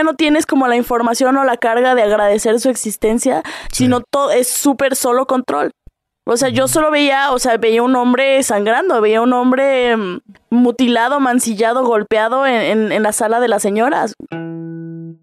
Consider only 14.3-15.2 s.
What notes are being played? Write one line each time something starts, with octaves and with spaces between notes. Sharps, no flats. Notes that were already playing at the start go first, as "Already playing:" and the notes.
E3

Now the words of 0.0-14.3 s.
no tienes como la información o la carga de agradecer su existencia, sino todo es súper solo control. O sea, yo solo veía, o sea, veía un hombre sangrando, veía un hombre mm, mutilado, mancillado, golpeado en, en- en la sala de las señoras.